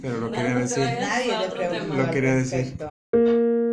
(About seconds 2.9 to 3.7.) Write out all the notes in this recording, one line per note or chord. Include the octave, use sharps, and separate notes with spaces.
A#3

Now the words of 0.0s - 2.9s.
Pero lo quería que decir. Nadie le preguntó. Lo quería decir.